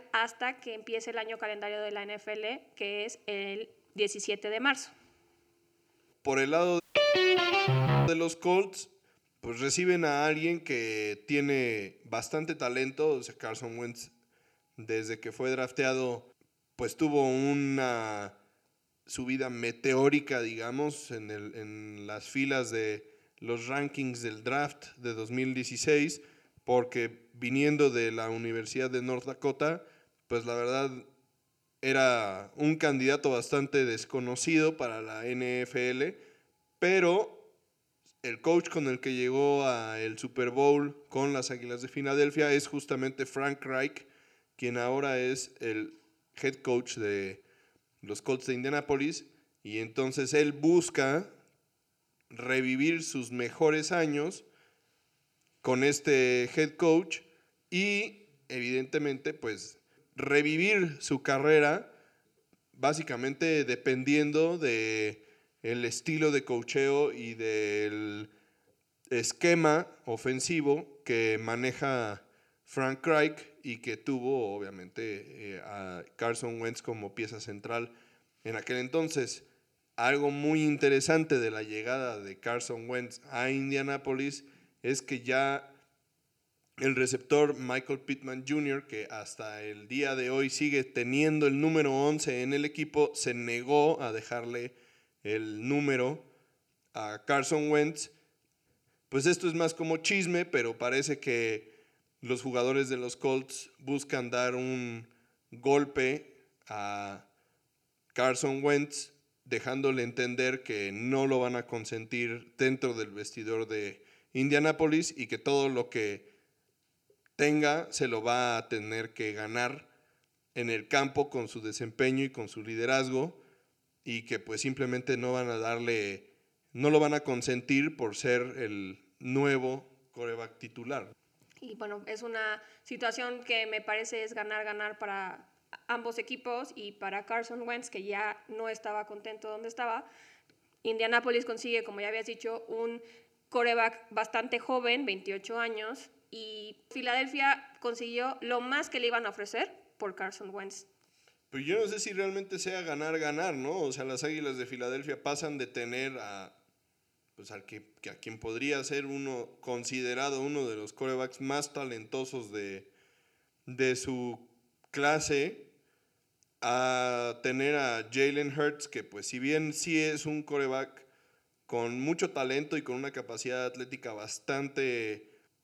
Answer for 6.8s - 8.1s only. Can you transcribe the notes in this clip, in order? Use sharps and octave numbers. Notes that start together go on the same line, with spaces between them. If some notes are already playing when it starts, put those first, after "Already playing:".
D5
F#4
F4
G4
C3
C#2